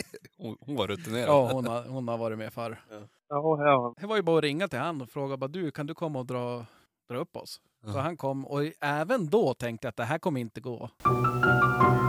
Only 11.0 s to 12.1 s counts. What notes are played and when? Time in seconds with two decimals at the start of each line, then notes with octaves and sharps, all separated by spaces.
11.05 C2 B2 D6
11.24 E6
11.43 C2 B2 F6
11.62 D6
11.80 C2 B2 C6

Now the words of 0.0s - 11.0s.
Hon, hon var rutinerad. Ja, hon har, hon har varit med förr. Ja, ja. Det var ju bara att ringa till han och fråga bara, du kan du komma och dra, dra upp oss? Så Ja. han kom och även då tänkte jag att det här kommer inte gå.